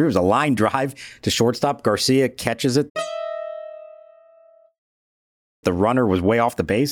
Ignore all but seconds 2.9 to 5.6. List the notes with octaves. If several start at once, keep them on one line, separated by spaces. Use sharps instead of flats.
D#5 E5